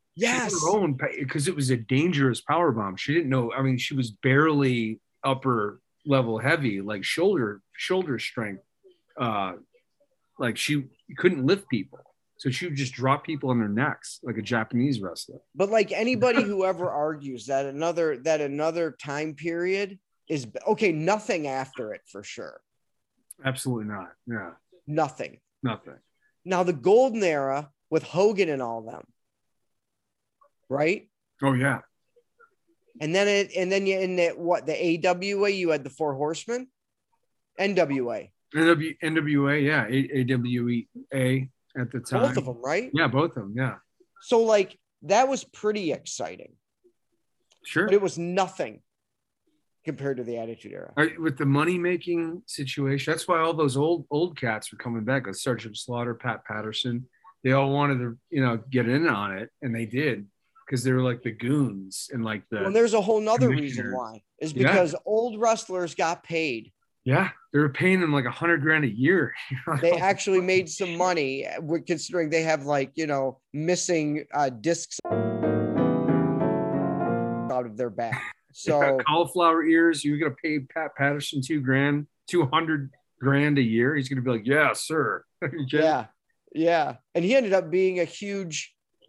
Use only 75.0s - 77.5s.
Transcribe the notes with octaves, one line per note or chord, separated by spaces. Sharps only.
F4
A2 F#3 A#3 E4
A2 F#3 A#3 D#4
C#3 E3 G3 B3
C#3 E3 G3 B3
C#3 F#3 A3 E4
C#3 F#3 A3 F#4
F4
E4
F4
A#2 F3 A#3